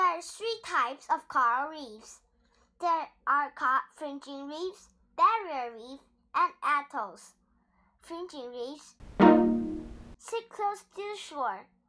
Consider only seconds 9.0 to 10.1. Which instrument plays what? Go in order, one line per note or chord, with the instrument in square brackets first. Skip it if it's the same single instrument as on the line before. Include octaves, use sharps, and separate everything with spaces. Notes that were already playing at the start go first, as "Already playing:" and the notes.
[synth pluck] G3 A#3 D#4 F4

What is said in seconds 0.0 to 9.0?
are three types of coral reefs. There are called fringing reefs, barrier reef, and atolls. Fringing reefs